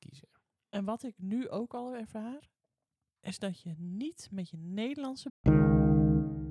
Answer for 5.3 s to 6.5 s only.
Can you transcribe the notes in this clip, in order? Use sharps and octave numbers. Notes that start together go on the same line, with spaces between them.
C#2 D#3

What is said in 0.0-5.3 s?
kiezen. En wat ik nu ook al ervaar, is dat je niet met je Nederlandse